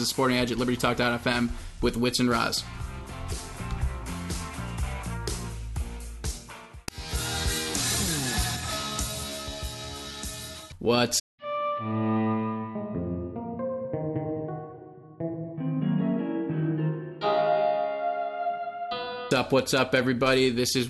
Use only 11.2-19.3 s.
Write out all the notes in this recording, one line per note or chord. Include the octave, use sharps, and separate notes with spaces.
D5
A2
G#3
F2
A#3
C5
D#3
D#3
F#4
E3
D#3 C4
F#3 G#3 A#3
C#4 G#4 A#4 E5
C#4 E4 A#4 D5 G#5
D#3 F#3 D#4 E4 F#4
F4 A4 A#4 C5
C#3 G#3 G4 A#4
F5
B3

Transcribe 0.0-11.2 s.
is Sporting Edge at LibertyTalk.fm with Wits and Roz. What's